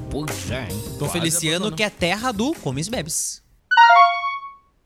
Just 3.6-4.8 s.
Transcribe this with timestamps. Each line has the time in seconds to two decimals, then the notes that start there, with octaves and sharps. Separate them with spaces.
3.71 F#6
3.77 A#5
3.83 F6
3.89 F5
3.95 C#6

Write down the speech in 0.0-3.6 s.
Pois é, hein? Dom Feliciano, que é terra do Comes Bebes.